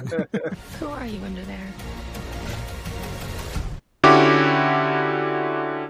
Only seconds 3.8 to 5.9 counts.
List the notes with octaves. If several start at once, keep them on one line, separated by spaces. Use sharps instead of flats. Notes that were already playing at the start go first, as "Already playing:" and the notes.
D3 C#4 E4 F#4 G4 D6